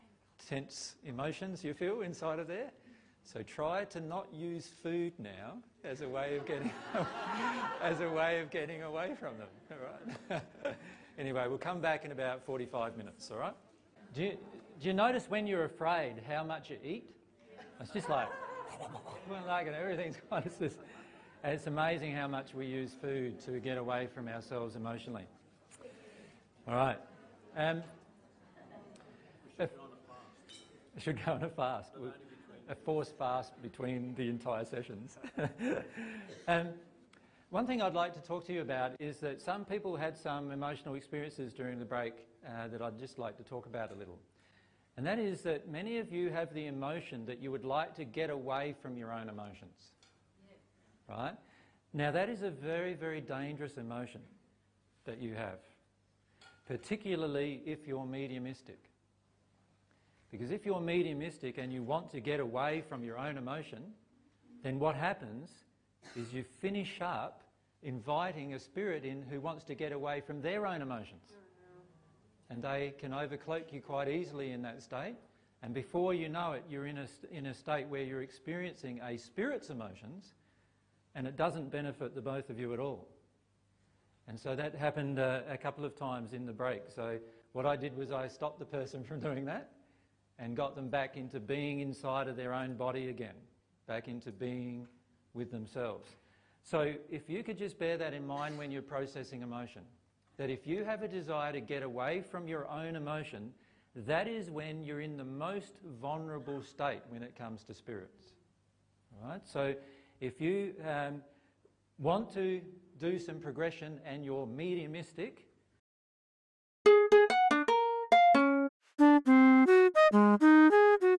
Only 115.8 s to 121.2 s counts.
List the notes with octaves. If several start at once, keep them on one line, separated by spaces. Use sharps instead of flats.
G#4
G#4
F#5
D4
A#4
F5
C#4
D4
C4
F#4
D#5
G#3
D#4
G#4
F#4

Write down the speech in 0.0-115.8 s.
tense emotions you feel inside of there. So try to not use food now as a way of getting as a way of getting away from them. All right. anyway, we'll come back in about 45 minutes. All right. Do you, do you notice when you're afraid how much you eat? It's just like, like and everything's kind of this. And it's amazing how much we use food to get away from ourselves emotionally. All right. Um, should go on a fast. A forced fast between the entire sessions. um, one thing I'd like to talk to you about is that some people had some emotional experiences during the break uh, that I'd just like to talk about a little. And that is that many of you have the emotion that you would like to get away from your own emotions. Right? Now, that is a very, very dangerous emotion that you have particularly if you're mediumistic. Because if you're mediumistic and you want to get away from your own emotion, then what happens is you finish up inviting a spirit in who wants to get away from their own emotions. And they can overcloak you quite easily in that state. And before you know it, you're in a, in a state where you're experiencing a spirit's emotions and it doesn't benefit the both of you at all. And so that happened uh, a couple of times in the break. So what I did was I stopped the person from doing that and got them back into being inside of their own body again, back into being with themselves. So if you could just bear that in mind when you're processing emotion, that if you have a desire to get away from your own emotion, that is when you're in the most vulnerable state when it comes to spirits. All right? So if you um, want to do some progression and you're mediumistic,